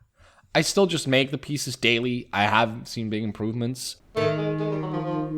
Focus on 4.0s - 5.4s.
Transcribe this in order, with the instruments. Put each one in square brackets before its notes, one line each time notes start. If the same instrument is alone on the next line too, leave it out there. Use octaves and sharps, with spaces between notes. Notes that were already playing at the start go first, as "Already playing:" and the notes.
[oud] D#3 [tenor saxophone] A3
[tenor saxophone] G#3
G#3
G3
F#3
F3
F3